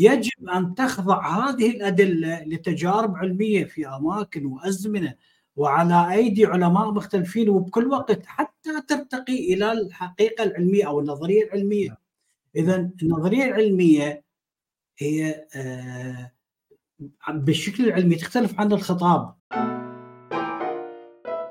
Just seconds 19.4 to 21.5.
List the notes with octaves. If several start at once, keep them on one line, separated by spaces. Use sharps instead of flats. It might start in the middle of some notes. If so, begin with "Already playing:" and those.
B2 A3 A4 F#5 A5 F6
E3 G5 G#5 A#5 C6 D6
D4 F4 A#4 D#5 F#5
B4 E5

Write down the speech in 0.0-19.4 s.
يجب أن تخضع هذه الأدلة لتجارب علمية في أماكن وأزمنة وعلى أيدي علماء مختلفين وبكل وقت حتى ترتقي إلى الحقيقة العلمية أو النظرية العلمية. نعم. اذا النظرية العلمية هي آه بالشكل العلمي تختلف عن الخطاب.